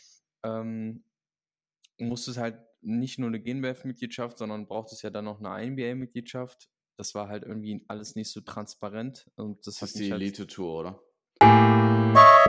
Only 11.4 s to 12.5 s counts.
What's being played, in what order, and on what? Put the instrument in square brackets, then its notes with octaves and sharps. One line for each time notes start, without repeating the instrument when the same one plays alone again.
[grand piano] A2 A#3 G4 [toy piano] G#5
[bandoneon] C#5 D#5 E5 [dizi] C#6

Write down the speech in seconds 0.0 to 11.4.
Ähm, musstest halt nicht nur eine GNBF-Mitgliedschaft, sondern braucht es ja dann noch eine INBA-Mitgliedschaft. Das war halt irgendwie alles nicht so transparent. Und das, das ist die halt Elite-Tour, oder?